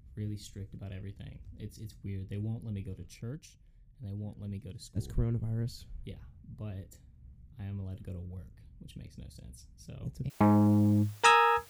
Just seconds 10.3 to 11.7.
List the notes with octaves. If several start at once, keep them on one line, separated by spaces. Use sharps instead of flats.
G#2
A#4 G#5 A#5 D#6 E6 G#6